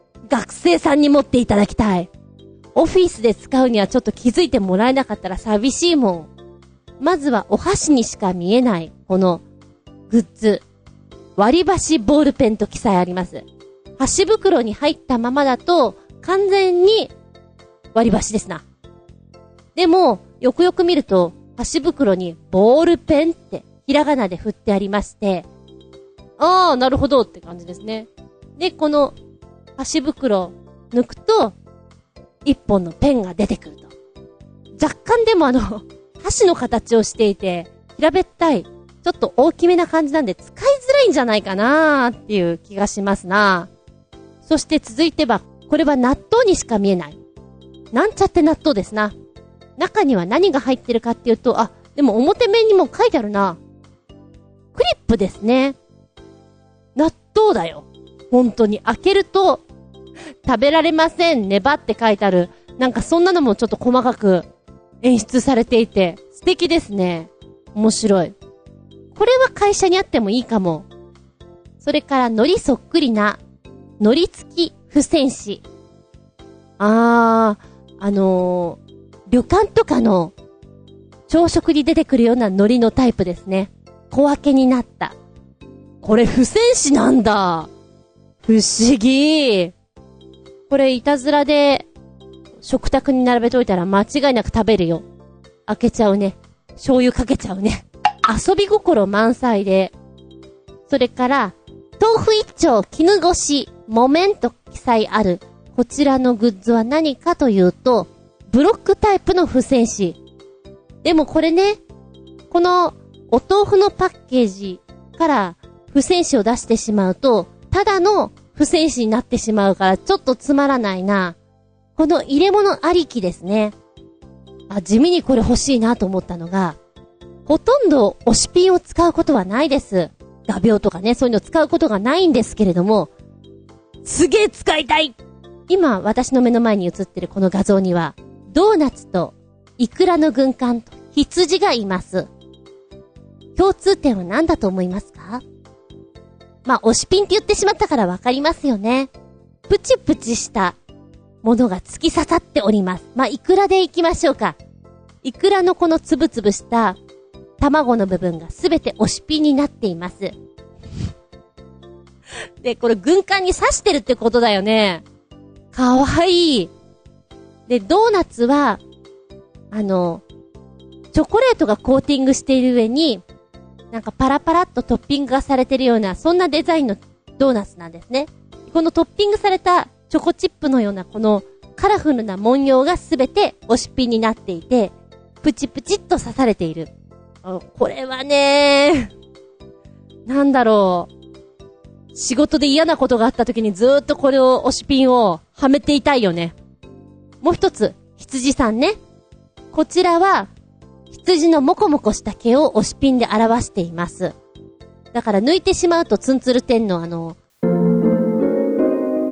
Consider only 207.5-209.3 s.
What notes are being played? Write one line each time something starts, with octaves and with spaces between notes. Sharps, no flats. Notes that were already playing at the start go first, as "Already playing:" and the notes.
F3 A#3 F4 A4 C5
A3 D#4 A4 C5
C#4 F#4 A#4 C#5
C4 D#4 F#4 C5 D#5
C4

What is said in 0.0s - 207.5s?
学生さんに持っていただきたい。オフィスで使うにはちょっと気づいてもらえなかったら寂しいもん。まずはお箸にしか見えない、このグッズ。割り箸ボールペンと記載あります。箸袋に入ったままだと、完全に割り箸ですな。でも、よくよく見ると、箸袋にボールペンって、ひらがなで振ってありまして、あー、なるほどって感じですね。で、この、箸袋、抜くと、一本のペンが出てくると。若干でもあの、箸の形をしていて、平べったい、ちょっと大きめな感じなんで使いづらいんじゃないかなーっていう気がしますな。そして続いては、これは納豆にしか見えない。なんちゃって納豆ですな。中には何が入ってるかっていうと、あ、でも表面にも書いてあるな。クリップですね。納豆だよ。本当に。開けると、食べられません、粘って書いてある。なんかそんなのもちょっと細かく演出されていて、素敵ですね。面白い。これは会社にあってもいいかも。それから海苔そっくりな、海苔付き付箋紙。あー、あのー、旅館とかの朝食に出てくるような海苔のタイプですね。小分けになった。これ付箋紙なんだ。不思議。これいたずらで食卓に並べといたら間違いなく食べるよ。開けちゃうね。醤油かけちゃうね。遊び心満載で。それから、豆腐一丁絹ごし、木綿と記載ある、こちらのグッズは何かというと、ブロックタイプの付箋紙。でもこれね、このお豆腐のパッケージから付箋紙を出してしまうと、ただの付箋紙になってしまうからちょっとつまらないな。この入れ物ありきですね。あ、地味にこれ欲しいなと思ったのが、ほとんど押しピンを使うことはないです。画鋲とかね、そういうの使うことがないんですけれども、すげえ使いたい今、私の目の前に映ってるこの画像には、ドーナツとイクラの軍艦と羊がいます。共通点は何だと思いますか？まあ、押しピンって言ってしまったからわかりますよね。プチプチしたものが突き刺さっております。まあ、イクラでいきましょうか。イクラのこのつぶつぶした卵の部分がすべて押しピンになっています。で、これ軍艦に刺してるってことだよね。かわいい。で、ドーナツは、あの、チョコレートがコーティングしている上に、なんかパラパラっとトッピングがされてるような、そんなデザインのドーナツなんですね。このトッピングされたチョコチップのようなこのカラフルな文様がすべて押しピンになっていて、プチプチっと刺されている。あこれはねなんだろう。仕事で嫌なことがあった時にずーっとこれを押しピンをはめていたいよね。もう一つ、羊さんね。こちらは、羊のモコモコした毛を押しピンで表しています。だから抜いてしまうとツンツル天のあの、